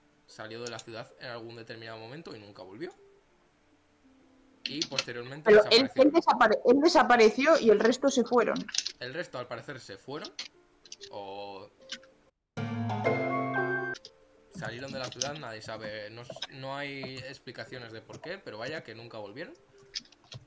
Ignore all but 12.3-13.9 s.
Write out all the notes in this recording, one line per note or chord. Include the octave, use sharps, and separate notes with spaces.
A2 D3 A#3
G#3 F#5 A5
C3 F4 A4 B4 C#5 E5 C7
C#6
F#4 G5 C6 G6